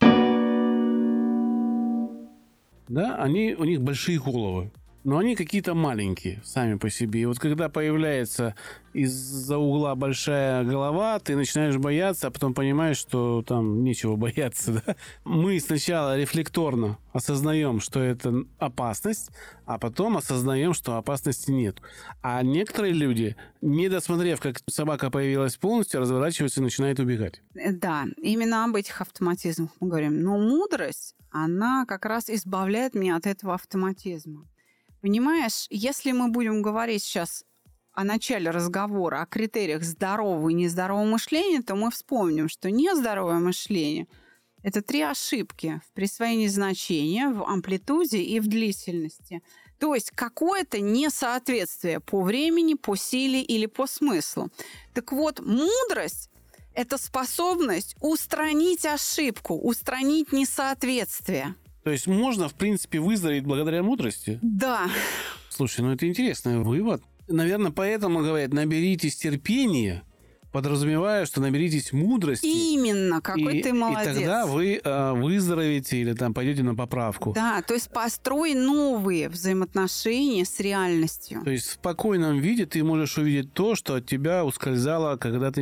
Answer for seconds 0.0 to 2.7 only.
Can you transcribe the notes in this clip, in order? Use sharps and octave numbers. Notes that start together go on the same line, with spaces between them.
A#3 D4 F#4 B4 D5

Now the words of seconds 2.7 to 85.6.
да, они, у них большие головы но они какие-то маленькие сами по себе. И вот когда появляется из-за угла большая голова, ты начинаешь бояться, а потом понимаешь, что там нечего бояться. Да? Мы сначала рефлекторно осознаем, что это опасность, а потом осознаем, что опасности нет. А некоторые люди, не досмотрев, как собака появилась полностью, разворачиваются и начинают убегать. Да, именно об этих автоматизмах мы говорим. Но мудрость, она как раз избавляет меня от этого автоматизма. Понимаешь, если мы будем говорить сейчас о начале разговора, о критериях здорового и нездорового мышления, то мы вспомним, что нездоровое мышление– это три ошибки в присвоении значения, в амплитуде и в длительности. То есть какое-то несоответствие по времени, по силе или по смыслу. Так вот, мудрость– это способность устранить ошибку, устранить несоответствие– то есть можно, в принципе, выздороветь благодаря мудрости? Да. Слушай, ну это интересный вывод. Наверное, поэтому говорят, наберитесь терпения, подразумевая, что наберитесь мудрости. Именно, какой и, ты молодец. И тогда вы э, выздоровеете или там пойдете на поправку. Да, то есть построй новые взаимоотношения с реальностью. То есть в спокойном виде ты можешь увидеть то, что от тебя ускользало, когда ты